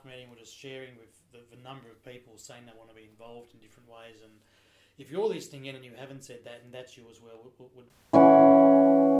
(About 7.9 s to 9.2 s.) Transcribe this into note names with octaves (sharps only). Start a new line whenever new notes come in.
E3 C#4 F#5